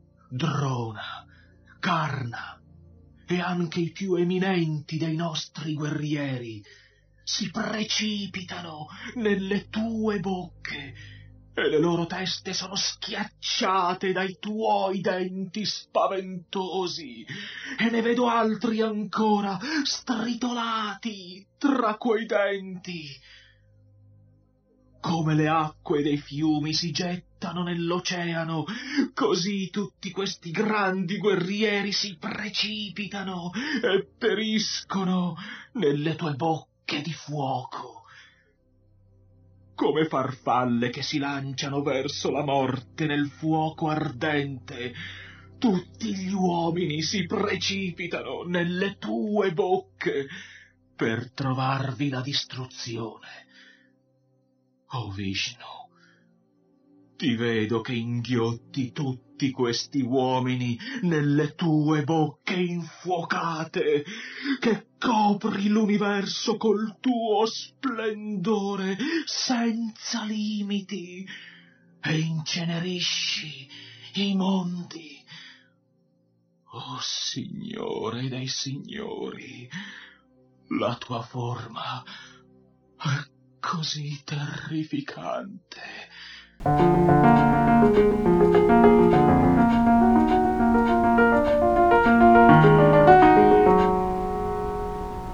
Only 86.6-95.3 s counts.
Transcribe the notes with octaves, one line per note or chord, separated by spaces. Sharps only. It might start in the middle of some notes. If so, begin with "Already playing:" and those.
D3
F3
F3
D3
A#3
A#3
A#3
A#3
G#3
G#3
G#3
F3
G#4
G#4
A#3
G#4
F3
D3
F2
F2
A#3
A#3
A#3
F#4
D#4
F#4
F#4
A#3
A#4
F4
A#3
A#4
D4
D4
F4
F4
A#4
A#3
F4
A#4
D#3
G#3
D4
D4
F#4
D#4
G#3
G#3
F#3